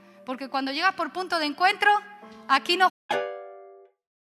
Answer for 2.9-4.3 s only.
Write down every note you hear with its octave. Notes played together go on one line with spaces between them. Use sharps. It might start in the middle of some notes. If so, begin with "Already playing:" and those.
G4 B4 D5 F5 F#5 G#5